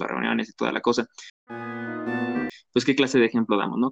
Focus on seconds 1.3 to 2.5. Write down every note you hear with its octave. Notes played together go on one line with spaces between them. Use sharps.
A#2 B3 G#5
D#4 F4
A#2 B3 F4 F#4 A5
D#2 G4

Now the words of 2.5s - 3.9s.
pues qué clase de ejemplo damos, ¿no?